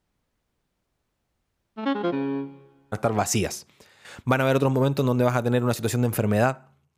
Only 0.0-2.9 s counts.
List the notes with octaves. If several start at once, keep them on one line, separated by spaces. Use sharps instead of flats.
A3
C#4
G#3
F3
C#3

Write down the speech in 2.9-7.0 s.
a estar vacías. Van a haber otros momentos en donde vas a tener una situación de enfermedad